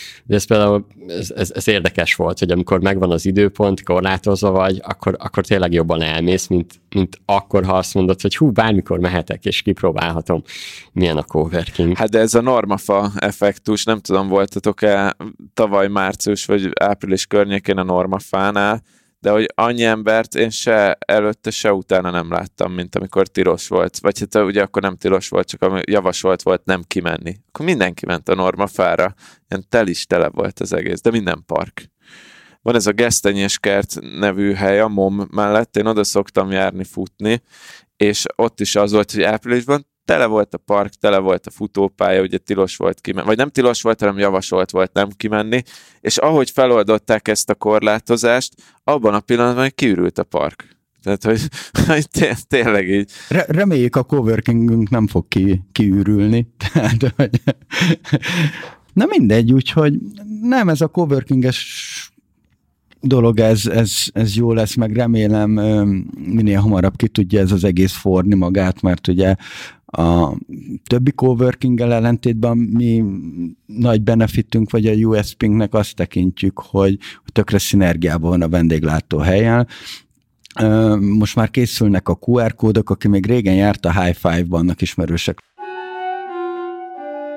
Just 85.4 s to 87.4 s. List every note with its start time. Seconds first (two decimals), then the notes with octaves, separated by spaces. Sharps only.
85.59 F#4 G#5
85.76 A5
85.93 F#5
86.10 G5
86.28 F4 F#5
86.96 D4 G5
87.13 G#5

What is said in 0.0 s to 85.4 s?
De ez például ez, ez, ez érdekes volt, hogy amikor megvan az időpont, korlátozva vagy, akkor, akkor tényleg jobban elmész, mint, mint akkor, ha azt mondod, hogy hú, bármikor mehetek, és kipróbálhatom, milyen a coworking. Hát de ez a normafa effektus, nem tudom, voltatok-e tavaly március vagy április környék környékén a normafánál, de hogy annyi embert én se előtte, se utána nem láttam, mint amikor tilos volt. Vagy hát ugye akkor nem tilos volt, csak ami javasolt volt nem kimenni. Akkor mindenki ment a normafára, ilyen tel is tele volt az egész, de minden park. Van ez a Gesztenyés kert nevű hely a MOM mellett, én oda szoktam járni futni, és ott is az volt, hogy áprilisban tele volt a park, tele volt a futópálya, ugye tilos volt kimenni, vagy nem tilos volt, hanem javasolt volt nem kimenni, és ahogy feloldották ezt a korlátozást, abban a pillanatban kiürült a park. Tehát, hogy, hogy té- tényleg így. Re- reméljük a coworkingünk nem fog ki, kiürülni. Tehát, hogy Na mindegy, úgyhogy nem ez a coworkinges dolog, ez, ez, ez jó lesz, meg remélem minél hamarabb ki tudja ez az egész forni magát, mert ugye a többi coworking ellentétben mi nagy benefitünk, vagy a USP-nek azt tekintjük, hogy tökre szinergiában van a vendéglátó helyen, most már készülnek a QR kódok, aki még régen járt a High Five-ban, annak ismerősek